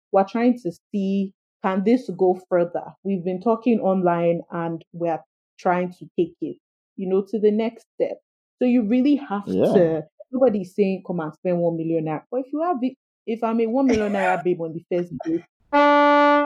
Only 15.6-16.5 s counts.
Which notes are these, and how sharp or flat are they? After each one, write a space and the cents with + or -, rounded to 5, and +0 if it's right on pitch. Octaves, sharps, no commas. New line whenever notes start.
D4 -20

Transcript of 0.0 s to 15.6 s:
We're trying to see can this go further? We've been talking online and we're trying to take it, you know, to the next step. So you really have yeah. to nobody's saying come and spend one million naira. But if you have it, if I'm a one million naira babe on the first date,